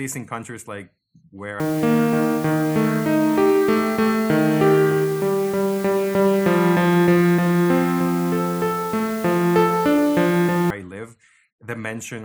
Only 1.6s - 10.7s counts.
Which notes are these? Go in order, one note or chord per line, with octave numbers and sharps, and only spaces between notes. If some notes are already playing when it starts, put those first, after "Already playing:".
Already playing: D#3
A#3
D#3
D#3
A3
D#4
G4
A3
A3
D#3
G4
G4
G3
G3
G3
G3
F3
F3
F3
F3
C4
F3
A4
A4
A3
F3
A4
D4
F3
F3